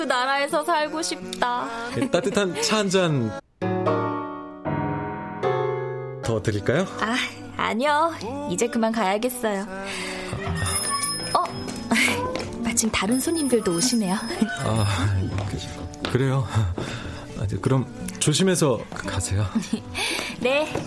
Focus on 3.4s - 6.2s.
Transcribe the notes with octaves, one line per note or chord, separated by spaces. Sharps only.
A2 F#3
D4 A#4 D#5 C#6
E2 G#2 D3
C3 F#4 G#4 A4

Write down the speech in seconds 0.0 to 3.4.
나라에서 살고 싶다. 따뜻한 차한잔